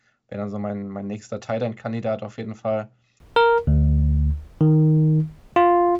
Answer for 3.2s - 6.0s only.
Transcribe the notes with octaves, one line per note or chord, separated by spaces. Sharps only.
A#4
D2
D#3
F4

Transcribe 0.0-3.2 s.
wäre dann so mein, mein nächster Tight End-Kandidat auf jeden Fall.